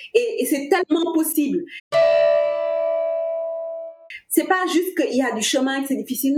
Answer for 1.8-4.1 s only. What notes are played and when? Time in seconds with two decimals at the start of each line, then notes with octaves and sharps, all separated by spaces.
1.92 E4 D5